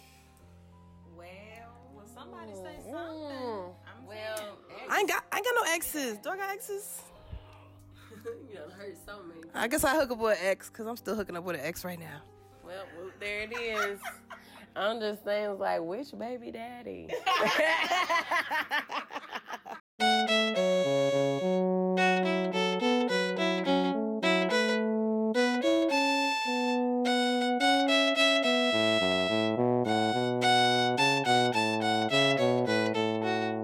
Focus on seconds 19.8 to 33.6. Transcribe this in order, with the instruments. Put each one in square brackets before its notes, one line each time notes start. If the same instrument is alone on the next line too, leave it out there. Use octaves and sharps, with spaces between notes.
[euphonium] A3 [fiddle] F#5
[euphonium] A3 [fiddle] E5
[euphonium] F#3 [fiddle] C#5
[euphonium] C#3
C#3
F#3
[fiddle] F#4
E4
[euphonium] F#3 [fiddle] A4
[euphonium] B3 [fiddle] A4
[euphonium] F#3 [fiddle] B4
[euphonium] F#3 [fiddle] E4
[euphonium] F#3 [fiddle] C#4
[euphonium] A3
[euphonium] F#3 [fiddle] E4
[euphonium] A3 [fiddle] B4
[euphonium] B3 [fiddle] B4
[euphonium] E4 [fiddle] C#5
[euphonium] C#4 [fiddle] A5
[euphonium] B3
[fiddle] F#5
[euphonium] C#4 [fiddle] F#5
[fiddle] E5
[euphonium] C#4 [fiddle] E5
[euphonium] B3 [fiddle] E5
[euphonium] A2
F#2
A2
B2
[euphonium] A2 [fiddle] F#5
[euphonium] B2
[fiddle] F#5
[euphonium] C#3 [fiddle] A5
[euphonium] B2 [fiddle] F#5
[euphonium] A2 [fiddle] A5
[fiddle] F#5
[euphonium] C#3 [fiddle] E5
[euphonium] B2 [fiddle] C#5
[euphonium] A2 [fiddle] B4
[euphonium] A2 [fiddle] A4
[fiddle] F#4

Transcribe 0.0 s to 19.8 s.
Well, Somebody say something. Mm. well, I ain't got I ain't got no exes. Do I got exes? you done hurt so many. I guess I hook up with an ex because I'm still hooking up with an ex right now. Well, well, there it is. I'm just saying, it's like, which baby daddy?